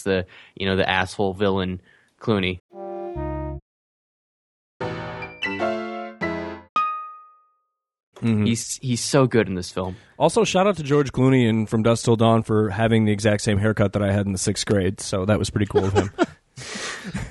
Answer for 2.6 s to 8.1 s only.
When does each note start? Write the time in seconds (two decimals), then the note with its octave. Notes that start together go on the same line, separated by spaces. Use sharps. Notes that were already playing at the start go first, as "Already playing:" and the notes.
2.75 G3 F4
3.16 C#2 D#4
4.80 A1 E2 B2
5.22 D7
5.42 G2 B6 E7 F#7
5.59 A3 F4 C#5 E5 F5
6.21 F2 G#3 E4 B6
6.76 D#6